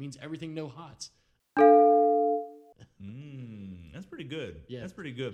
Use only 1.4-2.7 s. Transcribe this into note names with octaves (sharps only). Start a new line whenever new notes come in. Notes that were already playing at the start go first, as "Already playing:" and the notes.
D4 A4 F5